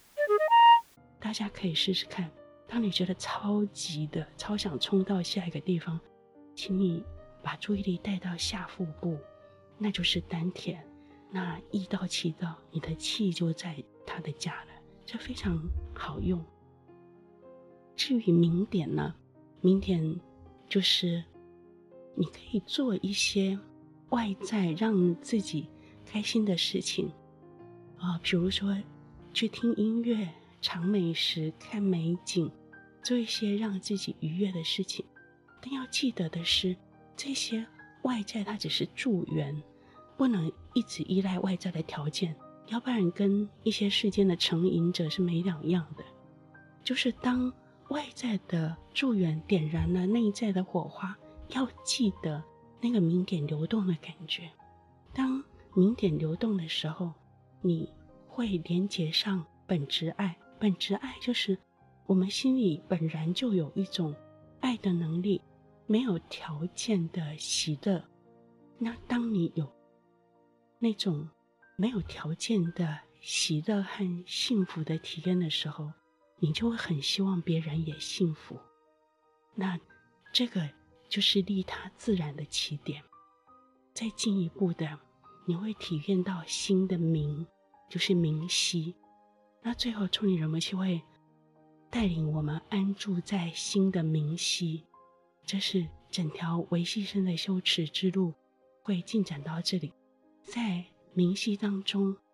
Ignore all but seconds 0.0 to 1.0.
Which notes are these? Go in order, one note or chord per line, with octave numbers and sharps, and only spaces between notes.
D5
G#4
D#5
A#5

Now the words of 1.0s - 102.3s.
大家可以试试看。当你觉得超级的、超想冲到下一个地方，请你把注意力带到下腹部，那就是丹田。那一到气到，你的气就在他的家了，这非常好用。至于明点呢，明点就是你可以做一些外在让自己开心的事情。啊、比如说，去听音乐、尝美食、看美景，做一些让自己愉悦的事情。但要记得的是，这些外在它只是助缘，不能一直依赖外在的条件，要不然跟一些世间的成瘾者是没两样的。就是当外在的助缘点燃了内在的火花，要记得那个明点流动的感觉。当明点流动的时候，你会连接上本质爱，本质爱就是我们心里本然就有一种爱的能力，没有条件的喜乐。那当你有那种没有条件的喜乐和幸福的体验的时候，你就会很希望别人也幸福。那这个就是利他自然的起点。再进一步的。你会体验到心的明，就是明晰。那最后，处女人们就会带领我们安住在心的明晰。这是整条微细声的修持之路会进展到这里。在明晰当中，